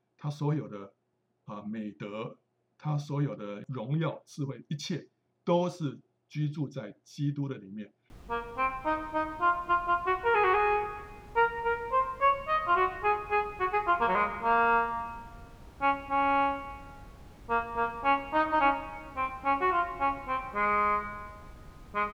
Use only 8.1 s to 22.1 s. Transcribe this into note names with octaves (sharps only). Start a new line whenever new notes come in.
A#3
C4
D#4
D#4
F4
F4
F4
F#4
A#4
G#4
F#4
G#4
A#4
A#4
C5
C#5
D#5
F4
F#4
G#4
G#4
F#4
G#4
F4
A#3
F#3
G#3
A#3
C#4
C#4
A#3
A#3
C#4
D#4
D#4
C#4
C4
C#4
F#4
F4
C#4
C4
G#3
G#3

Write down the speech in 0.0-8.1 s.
他所有的啊美德，他所有的荣耀、智慧，一切都是居住在基督的里面。